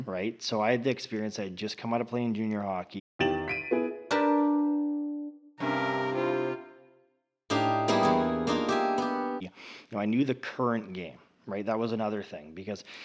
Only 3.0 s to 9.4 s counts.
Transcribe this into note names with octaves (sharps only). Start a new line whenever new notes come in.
E2 D#3 G4 A6 E7 F#7
B6 D7 D#7
B3 E4 G#4
D4 G4 A#4 B4 A5
G2 C3 C#4 A#4 E5
C4 E4 F4 C5
A2 D4 D#4 G4 F5
G3 A#3 B3 E4 G#4
E2 G#4
A#3 D4 D#4 F4
G4 E5 G#5
B3 G4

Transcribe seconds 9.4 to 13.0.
You know, I knew the current game, right? That was another thing because